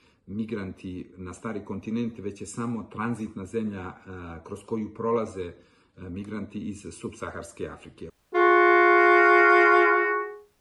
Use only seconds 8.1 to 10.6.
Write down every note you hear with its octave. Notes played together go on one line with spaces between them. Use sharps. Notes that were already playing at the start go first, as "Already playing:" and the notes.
F4 F#4 G#4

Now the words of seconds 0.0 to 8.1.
migranti na stari kontinent, već je samo tranzitna zemlja kroz koju prolaze migranti iz subsaharske Afrike.